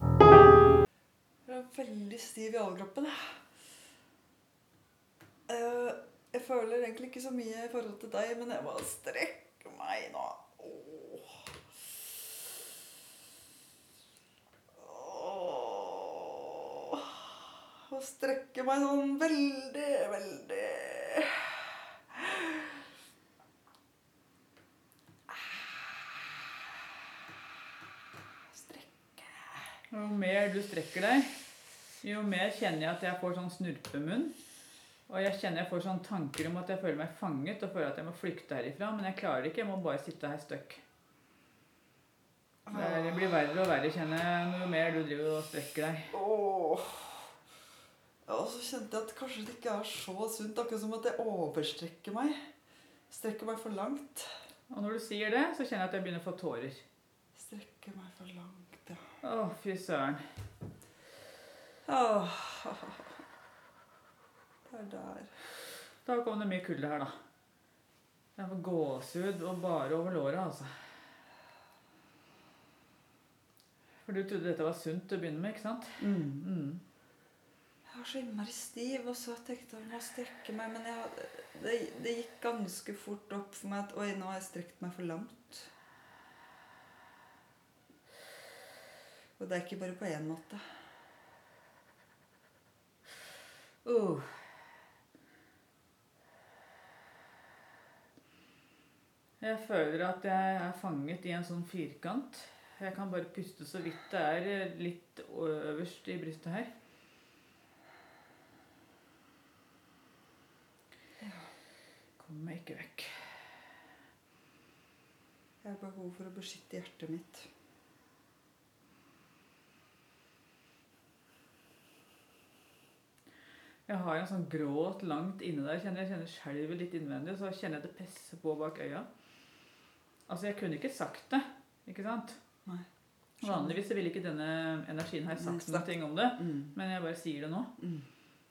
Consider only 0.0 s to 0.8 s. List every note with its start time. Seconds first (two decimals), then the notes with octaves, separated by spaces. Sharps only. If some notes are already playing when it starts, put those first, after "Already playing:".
Already playing: E1
0.20 G#4
0.32 G4